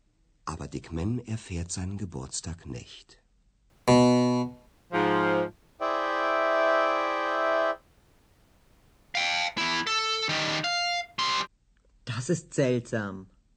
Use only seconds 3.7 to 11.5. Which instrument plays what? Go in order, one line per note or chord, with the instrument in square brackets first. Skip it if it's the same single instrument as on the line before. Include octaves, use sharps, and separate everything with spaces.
[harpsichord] B2
[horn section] G#2 F3
[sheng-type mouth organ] E4 G#4 C5 D5 E5 G5
[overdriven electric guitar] F5 G5
E2 E4
A4
D#3 G3
F5
G3 C6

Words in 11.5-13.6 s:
Das ist seltsam.